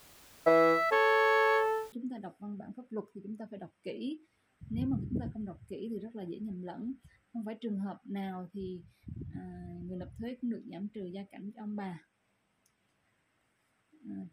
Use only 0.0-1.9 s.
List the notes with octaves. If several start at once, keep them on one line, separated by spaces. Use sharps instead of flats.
E3 E5
A4 C#5